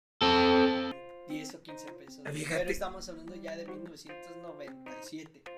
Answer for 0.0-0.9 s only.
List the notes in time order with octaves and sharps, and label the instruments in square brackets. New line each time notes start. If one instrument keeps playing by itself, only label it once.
[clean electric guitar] C4 A4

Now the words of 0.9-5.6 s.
10 o 15 pesos. Fíjate. Pero estamos hablando ya de 1997.